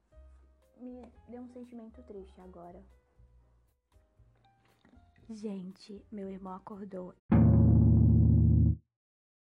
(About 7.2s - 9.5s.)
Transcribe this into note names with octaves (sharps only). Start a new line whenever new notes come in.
D#2 A2 C3 F3